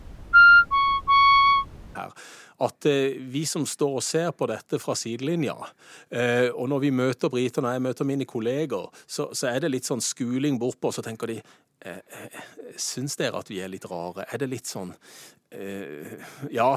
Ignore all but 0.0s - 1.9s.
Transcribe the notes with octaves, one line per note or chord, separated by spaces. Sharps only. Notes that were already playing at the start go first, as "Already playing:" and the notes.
F6
C#6
C#6